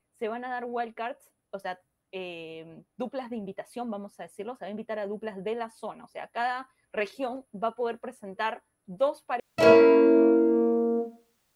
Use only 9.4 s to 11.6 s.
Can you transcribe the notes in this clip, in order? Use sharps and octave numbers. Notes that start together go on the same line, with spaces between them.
A#3 C#4 E4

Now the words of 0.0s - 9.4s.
se van a dar wildcards, o sea, eh, duplas de invitación, vamos a decirlo, se va a invitar a duplas de la zona, o sea, cada región va a poder presentar dos